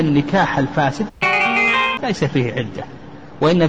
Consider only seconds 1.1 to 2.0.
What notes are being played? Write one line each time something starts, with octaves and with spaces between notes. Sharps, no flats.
G3 F#4
G#4
G4
A#3
G#4
A#3
C5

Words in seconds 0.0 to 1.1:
النكاح الفاسد